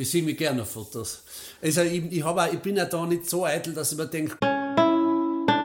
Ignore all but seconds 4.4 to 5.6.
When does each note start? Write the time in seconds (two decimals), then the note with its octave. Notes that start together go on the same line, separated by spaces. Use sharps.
4.42 C#4
4.77 E4
5.48 D4